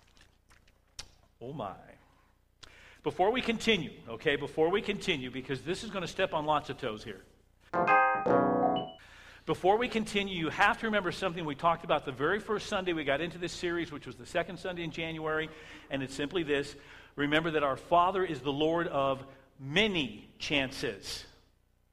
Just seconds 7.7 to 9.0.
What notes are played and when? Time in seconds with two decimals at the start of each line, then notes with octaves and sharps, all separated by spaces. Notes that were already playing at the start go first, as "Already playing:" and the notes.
7.74 E2 A2 F3
7.87 D#4 G#4 C5 G5 D#6 D#7
8.26 B1 E2 C#3 A#4 B4 C#5
8.63 E5 F#5
8.76 F#7